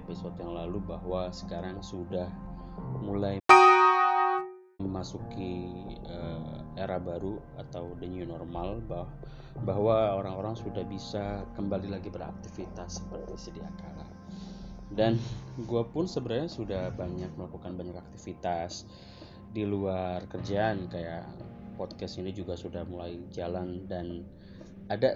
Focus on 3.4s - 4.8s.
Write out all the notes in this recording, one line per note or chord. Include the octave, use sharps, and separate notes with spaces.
F#4 G5 A#5 D#6 D7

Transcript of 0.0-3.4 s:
episode yang lalu Bahwa sekarang sudah mulai